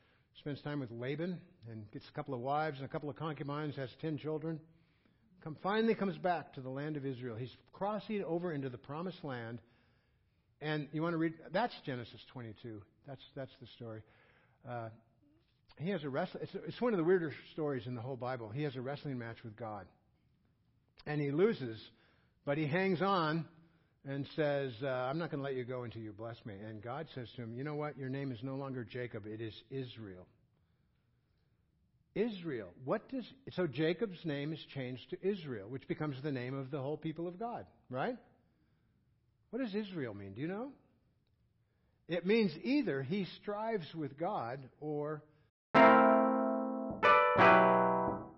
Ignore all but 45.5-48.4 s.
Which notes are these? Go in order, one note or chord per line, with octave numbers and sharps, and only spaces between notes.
A3 C4 E4 A#4 F5
A4 B4 D5
B2 F#3 E4 G4 B4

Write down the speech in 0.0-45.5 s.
Spends time with Laban and gets a couple of wives and a couple of concubines, has 10 children. Come, finally comes back to the land of Israel. He's crossing over into the promised land. And you want to read, that's Genesis 22. That's, that's the story. Uh, he has a wrestling, it's, it's one of the weirder stories in the whole Bible. He has a wrestling match with God. And he loses but he hangs on and says, uh, I'm not going to let you go until you bless me. And God says to him, You know what? Your name is no longer Jacob, it is Israel. Israel. What does so Jacob's name is changed to Israel, which becomes the name of the whole people of God, right? What does Israel mean? Do you know? It means either he strives with God or